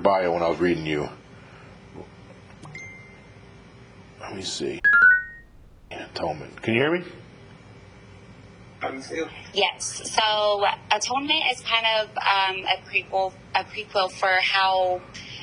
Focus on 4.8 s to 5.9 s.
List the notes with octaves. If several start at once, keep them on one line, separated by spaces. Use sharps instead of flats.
G#6
F6
F#6
A#6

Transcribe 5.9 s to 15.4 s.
Atonement. Can you hear me? Yes. So Atonement is kind of um, a prequel, a prequel for how